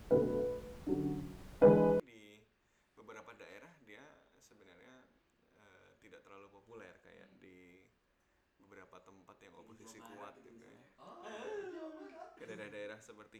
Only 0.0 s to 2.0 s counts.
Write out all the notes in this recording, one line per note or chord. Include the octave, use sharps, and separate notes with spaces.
B2 A3 D4 B4
D3 F#3 C#4
E3 G#3 D4 B4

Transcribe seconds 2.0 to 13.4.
di beberapa daerah dia sebenarnya eh, tidak terlalu populer kayak di beberapa tempat yang oposisi kuat gitu ya. Oh. Ke daerah-daerah seperti